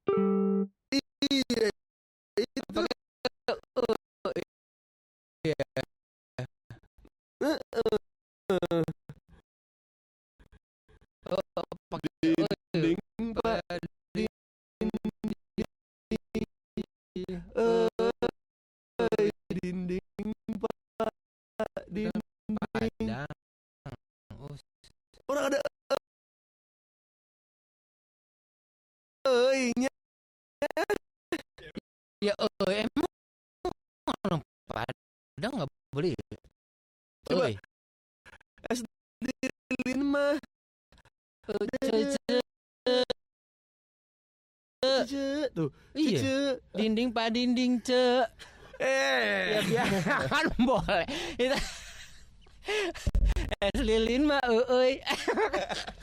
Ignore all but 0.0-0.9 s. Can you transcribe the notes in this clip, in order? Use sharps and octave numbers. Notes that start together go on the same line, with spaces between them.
G3 G4 A4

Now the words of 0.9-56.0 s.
iya itu dinding eh. Oh, eh ya oh, Padang nggak boleh. Coba. Oi. Mah Oh, ce- tuh Iya. Ce. Dinding pak dinding ce. eh Ya kan boleh. Itu Es lilin mah euy.